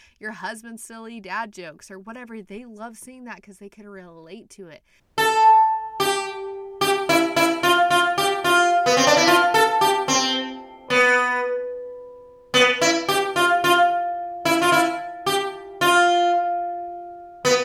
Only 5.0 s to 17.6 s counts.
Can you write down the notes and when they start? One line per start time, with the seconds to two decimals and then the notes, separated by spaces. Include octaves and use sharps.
5.18 A4
6.00 G4
6.81 G4
7.09 E4
7.36 E4
7.63 F4
7.90 F4
8.18 G4
8.44 F4
8.86 B3
8.97 C4
9.07 D4
9.17 E4
9.27 F4
9.54 A4
9.81 G4
10.08 C4
10.90 B3
12.54 B3
12.81 E4
13.09 G4
13.36 F4
13.64 F4
14.45 E4
14.62 F4
14.72 E4
15.26 G4
15.81 F4
17.45 B3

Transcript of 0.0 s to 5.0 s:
your husband's silly dad jokes or whatever. They love seeing that because they can relate to it.